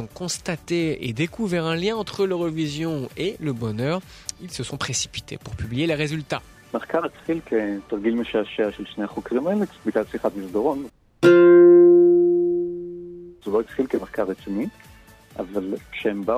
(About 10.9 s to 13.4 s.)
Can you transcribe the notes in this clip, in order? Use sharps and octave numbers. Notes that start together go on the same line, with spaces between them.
F3 F4 C5